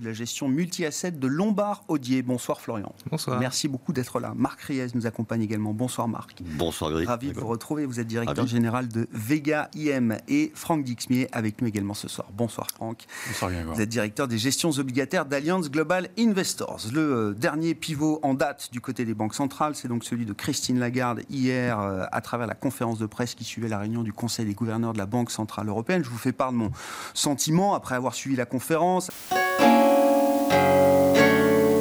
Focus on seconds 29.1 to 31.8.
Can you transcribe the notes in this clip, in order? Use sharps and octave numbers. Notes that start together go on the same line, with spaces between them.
F#4 C#5
A#3 C#4 D4 E4
F#2 C#3
D3 A3 A#4 C#5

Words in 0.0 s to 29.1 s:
et de la gestion multi-asset de Lombard Odier. Bonsoir Florian. Bonsoir. Merci beaucoup d'être là. Marc Riez nous accompagne également. Bonsoir Marc. Bonsoir Grégory. Ravi de vous retrouver. Vous êtes directeur général de Vega IM et Franck Dixmier avec nous également ce soir. Bonsoir Franck. Bonsoir. Vous êtes directeur des gestions obligataires d'Alliance Global Investors. Le euh, dernier pivot en date du côté des banques centrales, c'est donc celui de Christine Lagarde hier euh, à travers la conférence de presse qui suivait la réunion du Conseil des gouverneurs de la Banque Centrale Européenne. Je vous fais part de mon sentiment après avoir suivi la conférence,